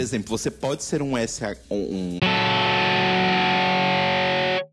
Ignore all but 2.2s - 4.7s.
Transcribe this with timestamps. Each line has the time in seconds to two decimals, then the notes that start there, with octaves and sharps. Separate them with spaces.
2.22 F#3 A4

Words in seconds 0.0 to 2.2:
exemplo, você pode ser um, SH, um